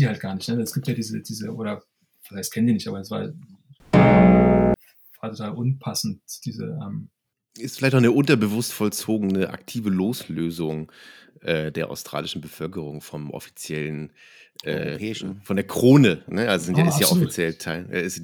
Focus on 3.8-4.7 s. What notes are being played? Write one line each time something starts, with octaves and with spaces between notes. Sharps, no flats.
B1 G#3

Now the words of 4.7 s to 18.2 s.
war total unpassend, diese, ähm, ist vielleicht auch eine unterbewusst vollzogene aktive Loslösung äh, der australischen Bevölkerung vom offiziellen äh, Europäischen. von der Krone. Ne? Also sind ja, Oh, ist ja offiziell Teil. äh, Ist